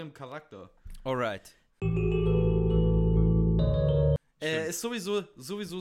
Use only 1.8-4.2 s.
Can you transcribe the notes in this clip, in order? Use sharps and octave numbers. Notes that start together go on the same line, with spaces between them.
A1 A2 E3 G4
F#4 G#4
G4 A4
A1 A2 E3 A4 B4
A1 A2 E3 A4 B4
A1 A2 E3
D2 D3 C#5 D#5
B4 C#5
A#4 C5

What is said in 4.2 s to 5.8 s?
Äh, ist sowieso, sowieso